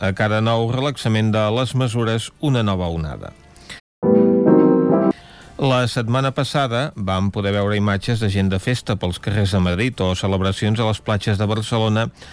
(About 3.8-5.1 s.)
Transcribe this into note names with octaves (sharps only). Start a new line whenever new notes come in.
A2 G3 B3
D#3 F#3 C4 D#4
G3 C4 E4 G4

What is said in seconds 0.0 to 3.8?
A cada nou relaxament de les mesures, una nova onada.